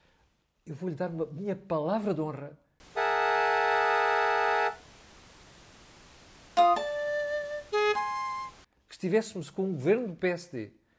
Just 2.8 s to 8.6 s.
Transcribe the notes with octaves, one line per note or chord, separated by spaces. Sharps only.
G#4 A#4 E5 F#5 A5 D#6
F4 D#6
D5 A5
G#4
G#5 C6